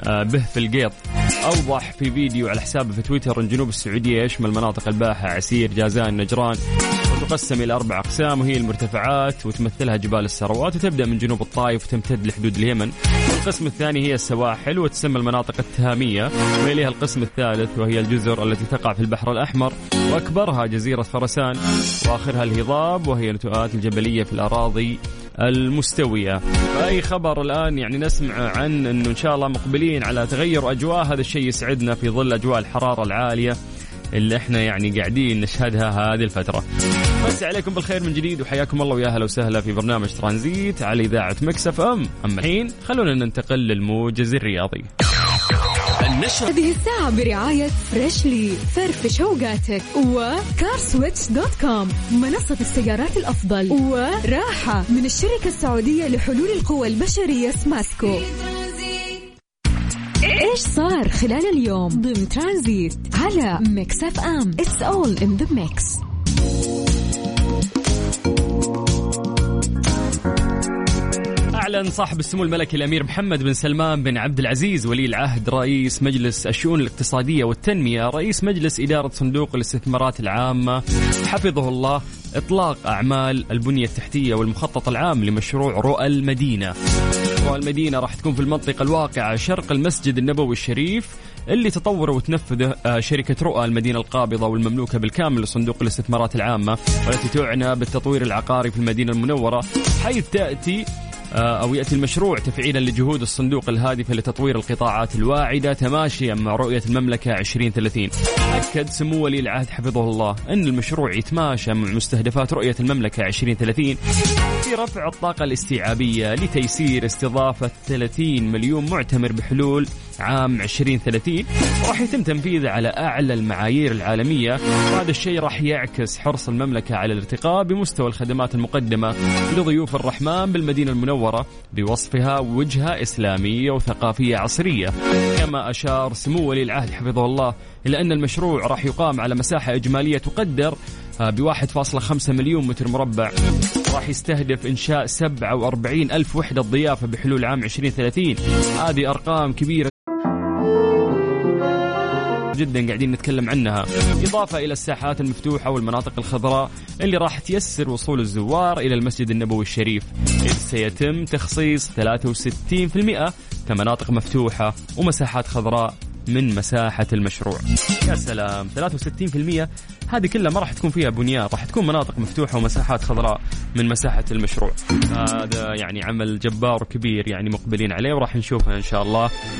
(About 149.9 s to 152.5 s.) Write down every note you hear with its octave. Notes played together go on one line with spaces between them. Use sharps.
E4
F2
E4
F2 A4
A#3
E3
C#3 G4
C#3
F3
C#4 F4
C#4
G4
C#3
A#3